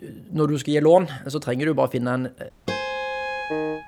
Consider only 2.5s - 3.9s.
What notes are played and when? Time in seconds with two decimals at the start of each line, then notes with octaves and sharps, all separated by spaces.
2.68 C5 G#5
3.50 D#3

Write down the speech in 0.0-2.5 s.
Når du skal gi lån, så trenger du bare finne en,